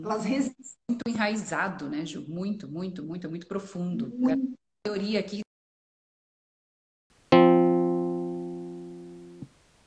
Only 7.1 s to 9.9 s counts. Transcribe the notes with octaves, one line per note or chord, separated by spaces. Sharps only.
F3 C4